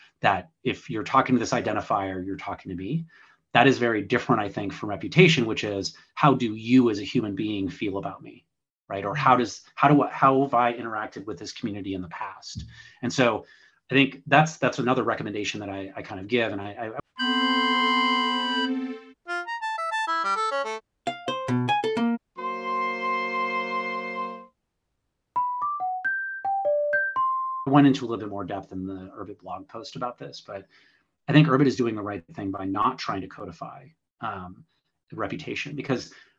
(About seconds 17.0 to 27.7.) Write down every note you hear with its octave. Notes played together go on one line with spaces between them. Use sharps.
B3 C4 A4 B5 C6 G6
F4
A#5
A5
E5
A5
E4
G3
A4
C#4
A3
F5
C5
B2
G#5
A4
A#3
F#3 A#3 C5 C6
B5
D6
F#5
G6
G5
D5
G6
C6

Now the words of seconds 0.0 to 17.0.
that if you're talking to this identifier you're talking to me. That is very different i think from reputation which is how do you as a human being feel about me right? Or how does how do how have i interacted with this community in the past? And so i think that's that's another recommendation that i, I kind of give and I, I